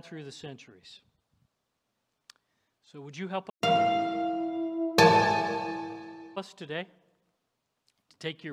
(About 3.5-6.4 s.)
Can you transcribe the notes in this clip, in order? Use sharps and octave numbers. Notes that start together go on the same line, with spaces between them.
E4 F5
G#5 A5